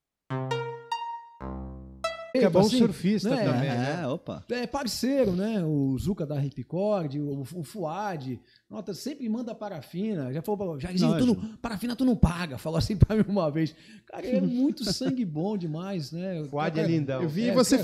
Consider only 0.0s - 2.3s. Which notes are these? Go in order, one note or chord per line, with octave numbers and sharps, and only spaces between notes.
C3
A#4
A#5
C2
E5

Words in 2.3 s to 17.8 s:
Zuca é bom assim, surfista né? também. É, né? opa. É parceiro, né? O Zuca da Ripcord, o, o Fuad. Nota, sempre manda parafina. Já falou pra Jairzinho, tu não, parafina tu não paga. Falou assim pra mim uma vez. Cara, ele é muito sangue bom demais, né? Fuad é lindão. Eu vi É, você cara.